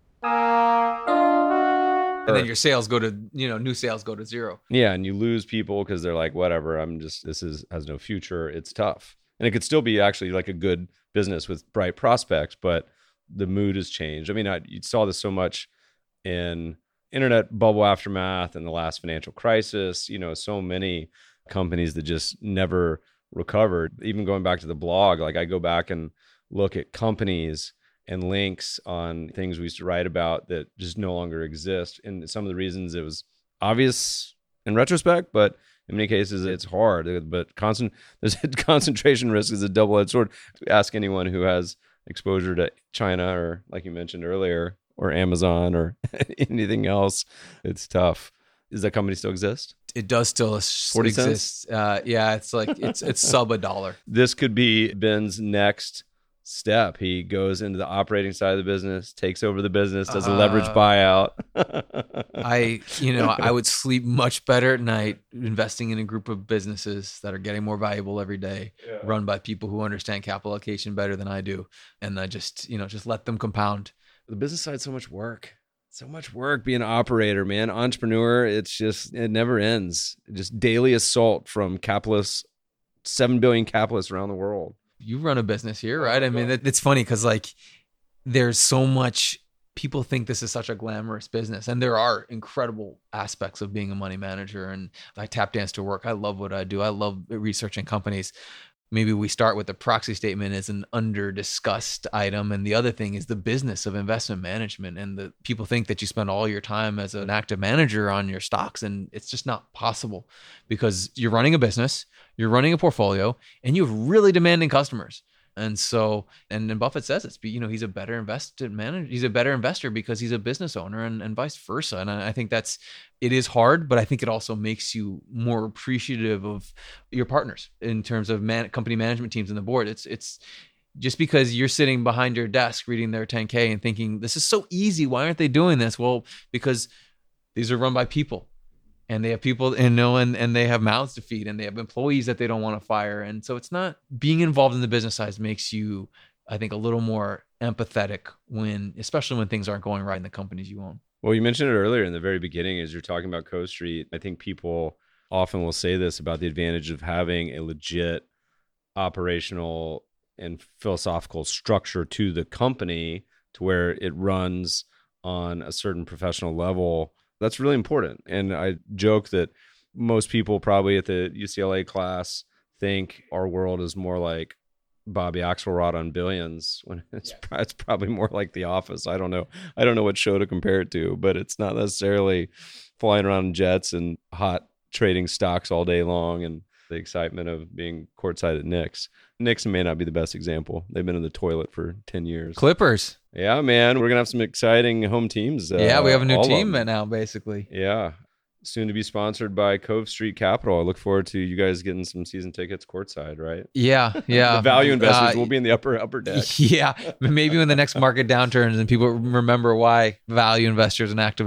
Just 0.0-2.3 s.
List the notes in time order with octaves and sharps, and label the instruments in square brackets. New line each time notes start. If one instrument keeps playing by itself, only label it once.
[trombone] A#3 [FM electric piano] G#5 D#6 E6
[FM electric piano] D4 D#5 F5 [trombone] F4
[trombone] F#4